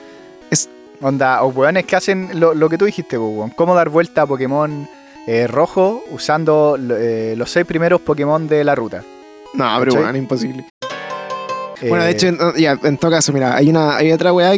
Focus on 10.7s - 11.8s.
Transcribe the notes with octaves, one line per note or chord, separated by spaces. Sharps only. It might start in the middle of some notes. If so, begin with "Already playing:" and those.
C5
D#3 G3 B3 D4 C#5
C5
C5
C5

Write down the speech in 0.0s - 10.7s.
Onda, o weones que hacen lo, lo que tú dijiste, po, weón. Cómo dar vuelta a Pokémon eh, rojo usando eh, los seis primeros Pokémon de la ruta. No, pero ¿Cachai? weón, imposible.